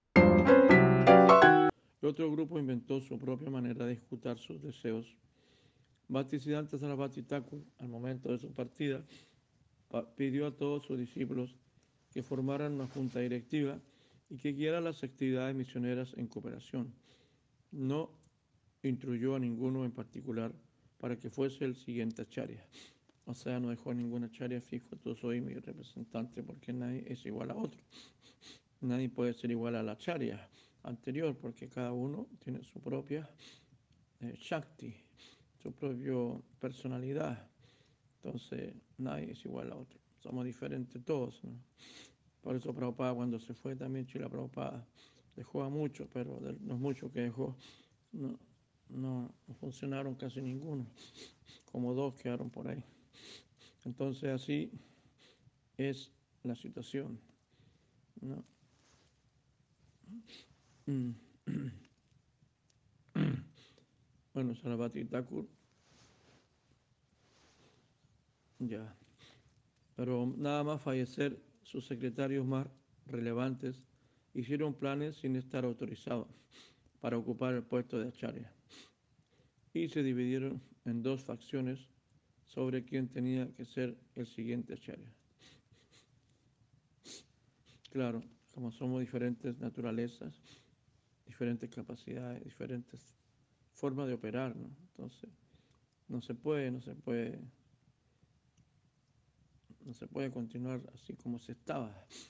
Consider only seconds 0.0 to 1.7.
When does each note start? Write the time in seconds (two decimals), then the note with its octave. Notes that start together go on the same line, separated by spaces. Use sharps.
0.16 E1 G2 F3 C5 C7
0.45 C4 C#4 B4 C5
0.69 C2 C3 F#3 B6
1.07 F#3 C#4 G4 B4 D5 F5
1.29 B4 E5 C6 C#6 E6
1.42 D#3 F#4 F#5 G5 F#6 G#6